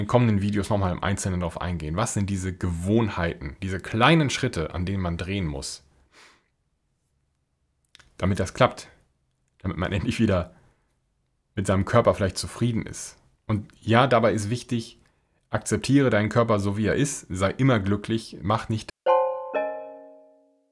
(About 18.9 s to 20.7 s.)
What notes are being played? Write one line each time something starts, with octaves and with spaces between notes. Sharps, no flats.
C5 C#5 F#5 G#5 A5 C6
C#4 A#4 D#5 G#5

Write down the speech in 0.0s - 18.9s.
den kommenden Videos nochmal im Einzelnen darauf eingehen. Was sind diese Gewohnheiten, diese kleinen Schritte, an denen man drehen muss? damit das klappt. Damit man endlich wieder mit seinem Körper vielleicht zufrieden ist. Und ja, dabei ist wichtig, akzeptiere deinen Körper so wie er ist, sei immer glücklich, mach nicht